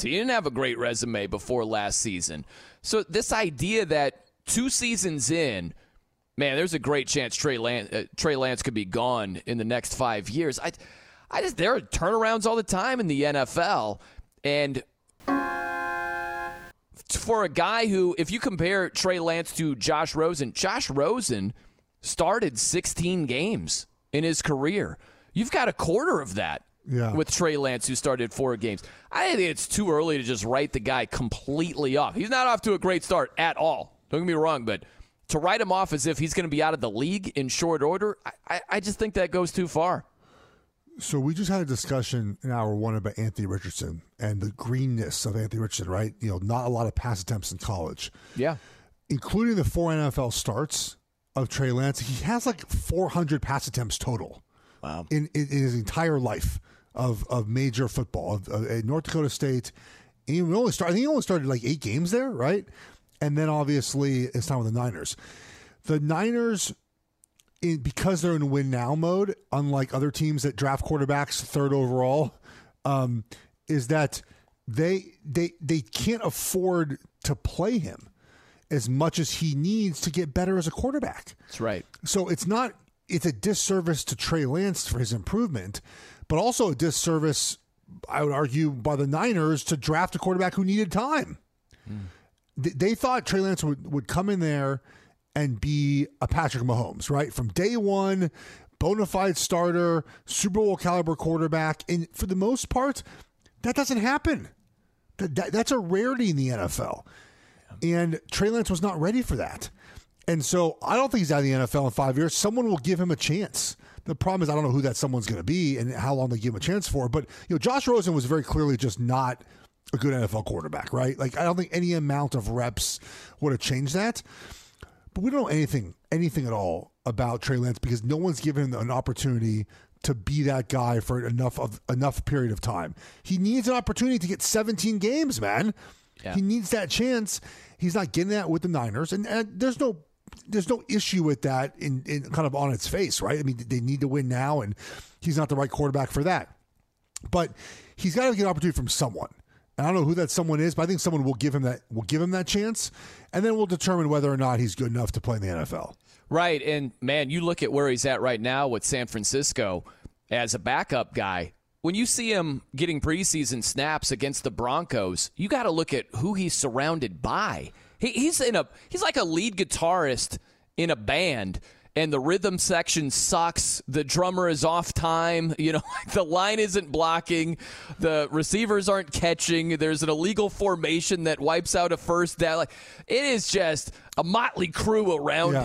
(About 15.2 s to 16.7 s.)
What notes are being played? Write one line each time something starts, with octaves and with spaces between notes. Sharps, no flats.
C#4 F4 F#4 C5 G#5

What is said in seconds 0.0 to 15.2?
He didn't have a great resume before last season. So this idea that two seasons in, man, there's a great chance Trey Lance, uh, Trey Lance could be gone in the next five years. I, I just there are turnarounds all the time in the NFL, and